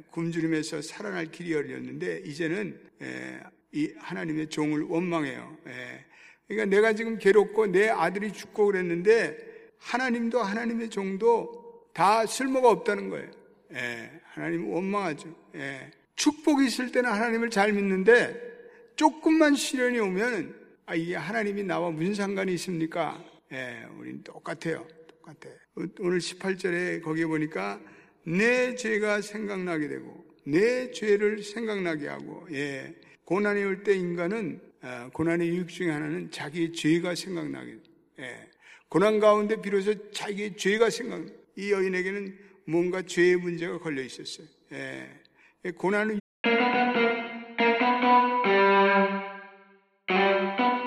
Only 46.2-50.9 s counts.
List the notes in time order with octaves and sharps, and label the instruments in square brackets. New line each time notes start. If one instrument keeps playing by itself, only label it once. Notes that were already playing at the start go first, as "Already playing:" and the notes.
[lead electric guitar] A#3
B3
B3
A#3
A#3
B3
B3
G3
F#3
G3
B3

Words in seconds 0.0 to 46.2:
굶주림에서 살아날 길이 열렸는데 이제는 에, 이 하나님의 종을 원망해요. 에, 그러니까 내가 지금 괴롭고 내 아들이 죽고 그랬는데 하나님도 하나님의 종도 다 쓸모가 없다는 거예요. 하나님 원망하죠. 축복이 있을 때는 하나님을 잘 믿는데 조금만 시련이 오면 아, 이게 하나님이 나와 무슨 상관이 있습니까? 예, 우리는 똑같아요. 똑같아. 오늘 18절에 거기에 보니까 내 죄가 생각나게 되고 내 죄를 생각나게 하고 예. 고난이 올때 인간은 아, 고난의 이유 중에 하나는 자기의 죄가 생각나게 예. 고난 가운데 비로소 자기의 죄가 생각 이 여인에게는 뭔가 죄의 문제가 걸려 있었어요. 예. 예. 고난은